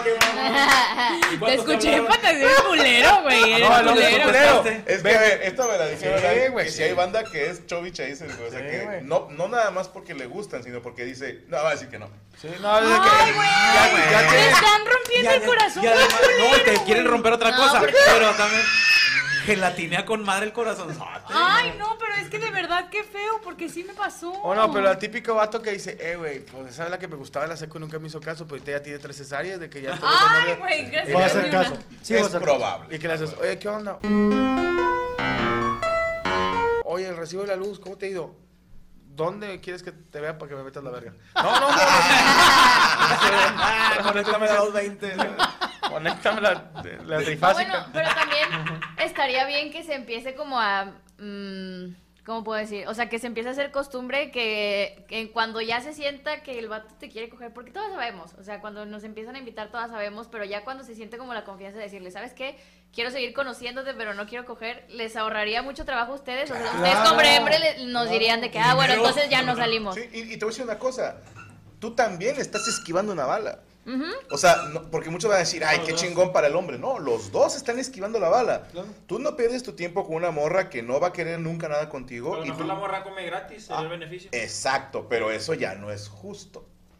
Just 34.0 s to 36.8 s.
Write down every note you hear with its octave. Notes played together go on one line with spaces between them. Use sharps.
G#3
C4
F4
B4
C2
A#2
C#6
E5
F#2
A#4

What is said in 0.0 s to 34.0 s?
Te escuché fantasía de culero, güey. eres No, no, culero. es culero. Es que, a ver, esto me la dijeron, Sí, ¿verdad? güey, que sí. si hay banda que es Chovich ahí, se- o sea, Sí, que güey. no, no nada más porque le gustan, sino porque dice, no, va a decir que no. Sí, no. Ay, güey. ya Te te- están rompiendo el corazón. Y además, bien no, te culero, quieren güey. romper otra No, cosa, porque- pero también gelatinea con madre el corazón. Ay, no, pero es que de verdad qué feo, porque sí me pasó. Oh, no, pero el típico vato que dice, eh, güey, pues esa es la que me gustaba la seco y nunca me hizo caso, pero ahorita ya tiene tres cesáreas de que ya todo Ay, güey, gracias. Voy a hacer caso. Sí, voy a es hacer caso. probable. Y que le haces, oye, ¿qué onda?